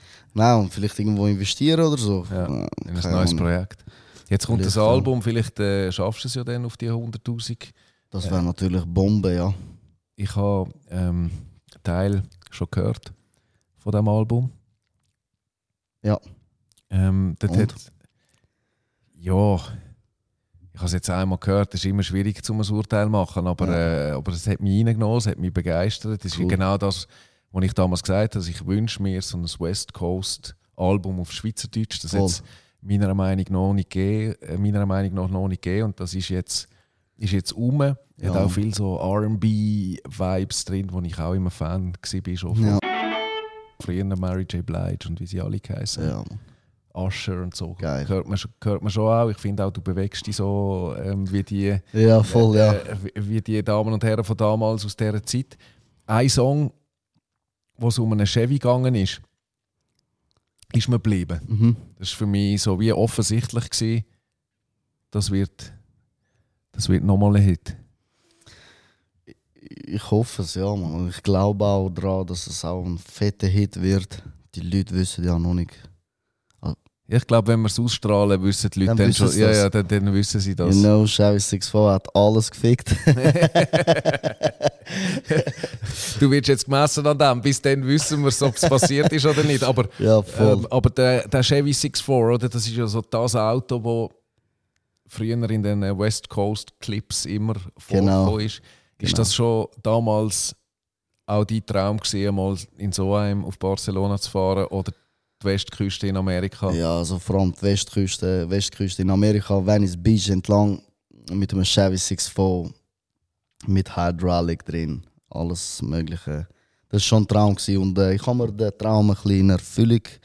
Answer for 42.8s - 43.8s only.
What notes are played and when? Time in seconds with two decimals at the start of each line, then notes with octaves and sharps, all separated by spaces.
42.84 F#4
42.93 A3
43.02 E4
43.11 A4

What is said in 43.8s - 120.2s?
früher Mary J. Blige und wie sie alle heißen. Ja, Usher und so. Geil. Hört man, hört man schon auch. Ich finde auch, du bewegst dich so ähm, wie, die, ja voll, ja. äh, wie- wie die Damen und Herren von damals aus dieser Zeit. Ein Song, wo es um einen Chevy gegangen ist, ist mir geblieben. Mhm. Das war für mich so wie offensichtlich. Gewesen, das wird, das wird nochmal ein Hit. Ich hoffe es, ja. Und ich glaube auch daran, dass es auch ein fetter Hit wird. Die Leute wissen ja noch nicht. Ich glaube, wenn wir es ausstrahlen, wissen die Leute Dann dann, schon. Ja, das. ja, dann, dann wissen sie das. You know, Chevy 64 hat alles gefickt. Du wirst jetzt gemessen an dem. Bis dann wissen wir, ob es passiert ist oder nicht. Aber, ja, ähm, aber der, der Chevy 64, oder, das ist ja so das Auto, das früher in den West Coast Clips immer Genau. vorgekommen ist. Ist Genau. das schon damals auch dein Traum gewesen, mal in so einem auf Barcelona zu fahren oder die Westküste in Amerika? Ja, also vor allem die Westküste, Westküste in Amerika, Venice Beach entlang mit einem Chevy 64 mit Hydraulic drin, alles Mögliche. Das war schon ein Traum gewesen. und äh, ich habe mir den Traum ein bisschen in Erfüllung,